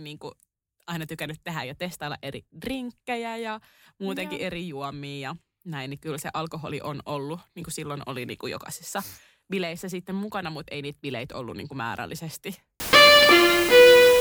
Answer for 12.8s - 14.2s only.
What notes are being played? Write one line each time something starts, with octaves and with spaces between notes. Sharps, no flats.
D5
F4
B4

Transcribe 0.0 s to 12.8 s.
niin kuin aina tykännyt tehdä ja testailla eri drinkkejä ja muutenkin Joo. eri juomia ja näin, niin kyllä se alkoholi on ollut, niin kuin silloin oli niin kuin jokaisessa bileissä sitten mukana, mutta ei niitä bileitä ollut niin kuin määrällisesti